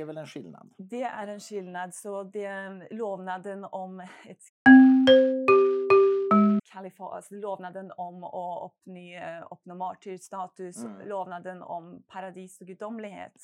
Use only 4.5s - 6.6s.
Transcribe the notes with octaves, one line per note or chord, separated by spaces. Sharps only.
C4
C5
G4
G4
G#3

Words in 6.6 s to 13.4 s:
kalifat, alltså lovnaden om att uppnå, uppnå martyrstatus, Mm. lovnaden om paradis och gudomlighet.